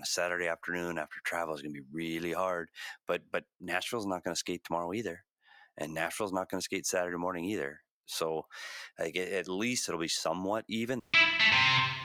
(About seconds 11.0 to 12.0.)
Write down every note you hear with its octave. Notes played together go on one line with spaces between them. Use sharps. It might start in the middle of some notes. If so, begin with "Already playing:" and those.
E4
A3
C3